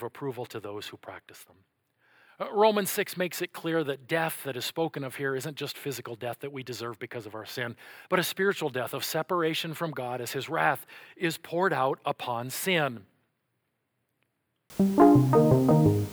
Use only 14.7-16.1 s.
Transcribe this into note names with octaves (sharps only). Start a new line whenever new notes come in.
G3
D4 F4 G#4
C3
D#3 A#3 D#4
C3
D#3 A#3 D#4
G#2